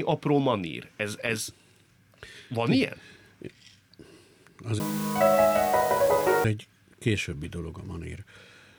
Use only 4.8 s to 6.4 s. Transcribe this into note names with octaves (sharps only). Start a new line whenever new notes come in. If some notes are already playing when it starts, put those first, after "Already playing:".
Already playing: D#3 G#3 B4
F#5
C#5 E5
E5 G#5
D#5 F#5
B4 D#5
B4
C#5
G#4 B4
F#4 A#4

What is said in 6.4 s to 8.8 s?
egy későbbi dolog a manér.